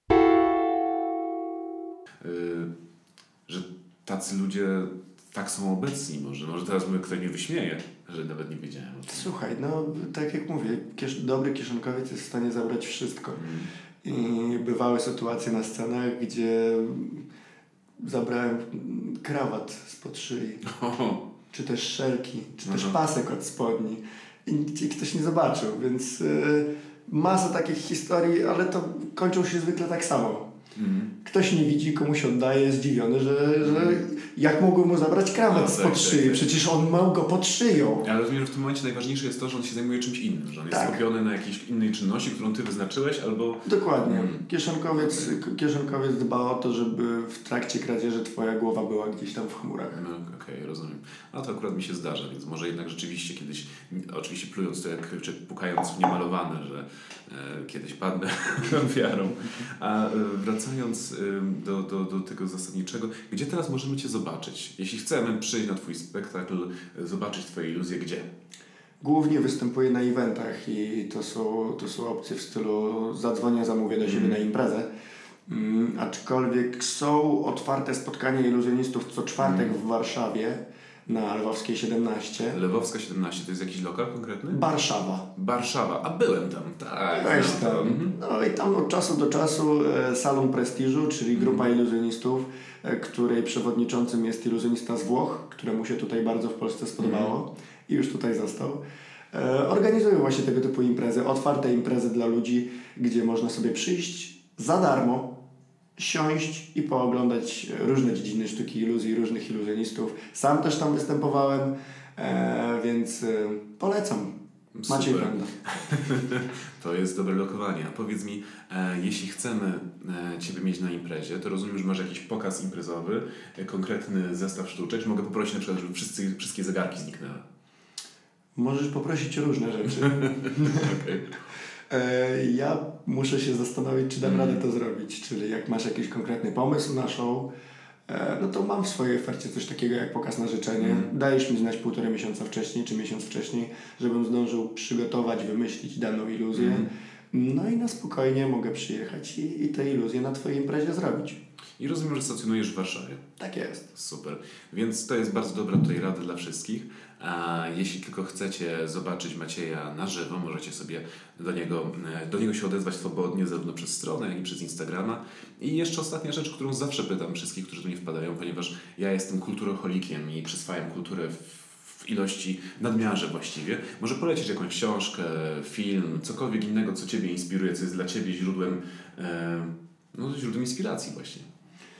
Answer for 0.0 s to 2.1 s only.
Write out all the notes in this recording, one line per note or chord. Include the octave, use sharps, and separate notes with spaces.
E4 F#4 G4 A4 F5 F#5